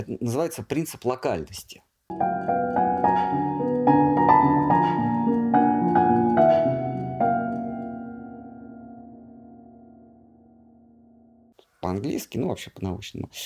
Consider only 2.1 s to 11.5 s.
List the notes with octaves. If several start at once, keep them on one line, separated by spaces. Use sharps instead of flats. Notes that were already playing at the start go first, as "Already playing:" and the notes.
Already playing: F#3 E4 G#5
F#3 F5 G5
B3 F5 G5
F#3 F#5 G#5
F#3 G#5 A#5
D3
B3
D3 G#5 A#5
F#3 A#5
A5 B5
D3
F3 G#5 A#5
A#2
A#3
D4 F#5 G#5
F3
F#5 G#5
A#2
D#3 E5 F#5
C3
F#3
A#3 F5 G5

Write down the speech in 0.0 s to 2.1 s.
Это называется принцип локальности.